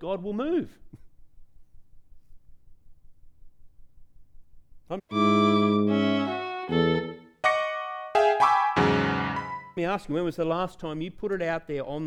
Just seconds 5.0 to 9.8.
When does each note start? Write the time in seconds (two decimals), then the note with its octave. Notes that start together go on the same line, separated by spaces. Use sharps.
5.12 G#2 E4 D6
5.88 C#4 E5
6.28 F#4
6.69 E2 A4
7.44 D#5 F#5 C#6 D6 A#6 C#7
8.15 G#4 E5 F5 G5 G#5
8.40 G5 G#5 B5 C#6 D6 E6
8.76 E2 G#2 C#3 F#3
9.36 B5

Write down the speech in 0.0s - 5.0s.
God will move. Let